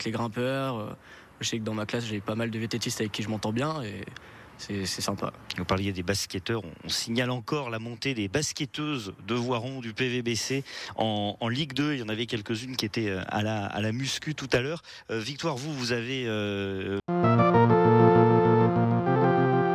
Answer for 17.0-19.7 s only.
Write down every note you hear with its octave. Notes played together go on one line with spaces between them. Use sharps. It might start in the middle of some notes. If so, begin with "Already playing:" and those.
F3
A#2 E5
F3 D5
A#2 A#4
F3 A4
A#2
F3
A#2
F3
A#2
F3
A#2
F3
C3 G4
A4
F3 G4
C3
F3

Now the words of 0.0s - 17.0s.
les grimpeurs. Euh, Je sais que dans ma classe, j'ai pas mal de vététistes avec qui je m'entends bien et c'est sympa. Vous parliez des basketteurs. On, signale encore la montée des basketteuses de Voiron du PVBC en, en Ligue 2. Il y en avait quelques-unes qui étaient euh, à la, à la muscu tout à l'heure. Euh, Victoire, vous, vous avez, euh,